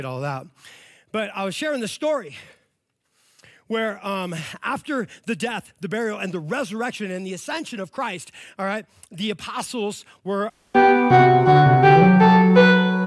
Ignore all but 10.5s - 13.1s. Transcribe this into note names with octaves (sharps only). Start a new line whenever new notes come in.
B3 G4
C3 F#4
D3 F#4
C3
D3 G4
E3
F#3
A4
B4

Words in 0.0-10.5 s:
it all out. But I was sharing the story where um, after the death, the burial, and the resurrection and the ascension of Christ, all right, the apostles were,